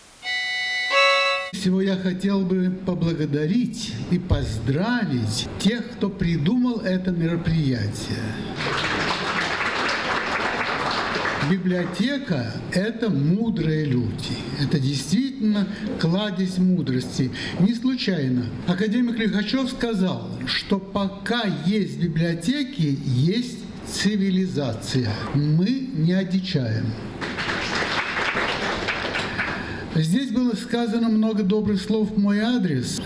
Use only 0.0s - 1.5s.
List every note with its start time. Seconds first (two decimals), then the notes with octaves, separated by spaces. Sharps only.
0.23 F#5 B6
0.90 C#5 E6